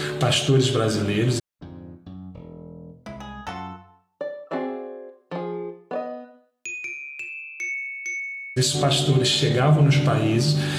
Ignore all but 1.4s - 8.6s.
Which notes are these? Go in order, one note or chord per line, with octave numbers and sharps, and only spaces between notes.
F2 G#2 D3
F#2
E1
C2 G#3 E4
G#4
F#2 F4 F#4 A4
D5
C4 F#4 G#4 D5 E5
F3 G#4
B3 D5 D#5
D#7
D7
E7
C#7
C#7